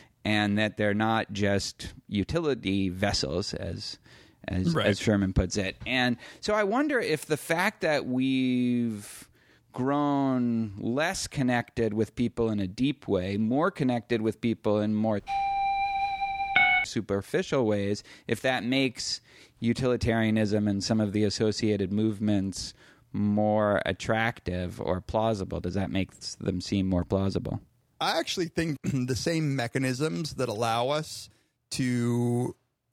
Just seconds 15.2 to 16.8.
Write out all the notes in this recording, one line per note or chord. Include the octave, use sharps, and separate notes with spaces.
G5
F#5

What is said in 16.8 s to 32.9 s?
superficial ways, if that makes utilitarianism and some of the associated movements more attractive or plausible. Does that make them seem more plausible? I actually think the same mechanisms that allow us to